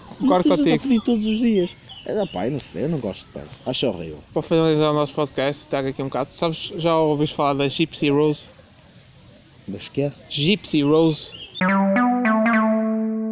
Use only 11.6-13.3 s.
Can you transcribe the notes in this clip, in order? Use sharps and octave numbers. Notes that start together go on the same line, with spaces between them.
F#3
G3
B3
A3
A#3
A3